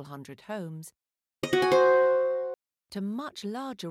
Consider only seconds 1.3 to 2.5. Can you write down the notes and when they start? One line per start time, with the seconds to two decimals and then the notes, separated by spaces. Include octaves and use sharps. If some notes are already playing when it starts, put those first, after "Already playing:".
1.43 D#5
1.53 F#4
1.62 G#5
1.72 C5